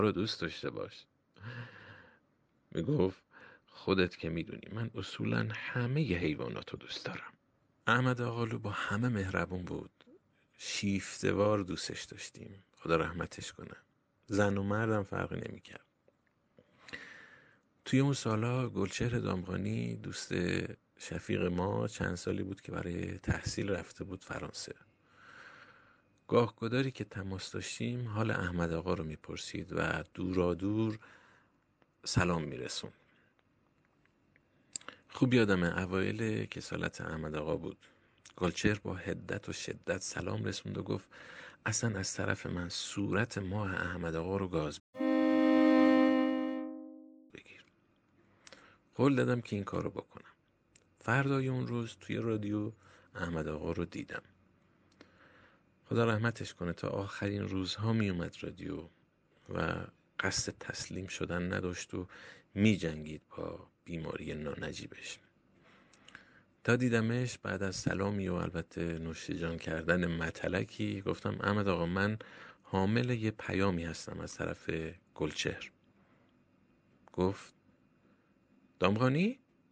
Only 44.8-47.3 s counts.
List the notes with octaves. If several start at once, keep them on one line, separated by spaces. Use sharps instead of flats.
C4 D#4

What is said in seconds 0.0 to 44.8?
رو دوست داشته باش. می‌گفت خودت که می‌دونی من اصولا همه ی حیوانات دوست دارم. احمد آقالو با همه مهربون بود. شیفتوار دوستش داشتیم. خدا رحمتش کنه. زن و مردم فرقی نمی‌کرد. توی اون سالا گلچهر دامغانی دوست شفیق ما چند سالی بود که برای تحصیل رفته بود فرانسه. گاه گداری که تماس داشتیم حال احمد آقا رو می‌پرسید و دورا دور سلام میرسون. خوب یادم اوایل کسالت احمد آقا بود. گلچهر با هدت و شدت سلام رسوند و گفت اصلا از طرف من صورت ماه احمد آقا رو گاز